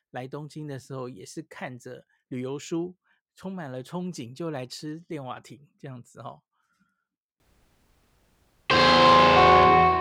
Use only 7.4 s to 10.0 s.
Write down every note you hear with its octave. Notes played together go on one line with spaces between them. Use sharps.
E2 C5
F#4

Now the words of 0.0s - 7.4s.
来东京的时候，也是看着旅游书，充满了憧憬，就来吃练瓦亭这样子哈。